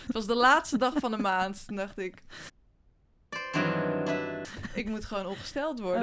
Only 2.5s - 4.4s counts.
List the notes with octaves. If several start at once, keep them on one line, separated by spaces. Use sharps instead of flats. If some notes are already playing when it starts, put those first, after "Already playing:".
C5 D5
G2 D#3 E3 F#3 C4 D4
D4 E4 B4 E5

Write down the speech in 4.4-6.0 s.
ik moet gewoon ongesteld worden.